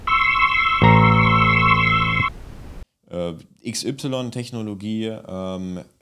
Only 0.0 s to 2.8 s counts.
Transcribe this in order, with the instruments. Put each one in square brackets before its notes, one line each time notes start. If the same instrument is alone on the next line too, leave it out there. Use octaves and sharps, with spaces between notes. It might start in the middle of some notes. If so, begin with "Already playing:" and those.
[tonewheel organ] C6 C#6 E6
[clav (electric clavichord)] A1 A#5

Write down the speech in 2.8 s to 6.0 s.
äh, XY-Technologie ähm,